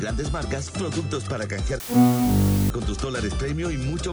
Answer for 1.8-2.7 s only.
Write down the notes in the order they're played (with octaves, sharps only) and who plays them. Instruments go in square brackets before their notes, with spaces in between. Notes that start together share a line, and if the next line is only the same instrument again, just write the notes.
[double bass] B2 B3
G1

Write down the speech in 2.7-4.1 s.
con tus dólares premio y mucho